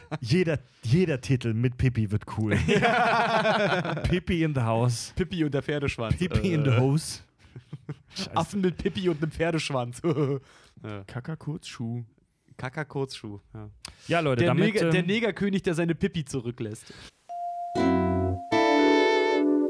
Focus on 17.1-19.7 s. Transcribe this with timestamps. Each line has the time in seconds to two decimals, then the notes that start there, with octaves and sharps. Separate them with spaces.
17.29 F5
17.75 F#2 C4 E4 F#4
18.52 D4 E4 A4 D5 F5
18.77 F#4 G#4 B4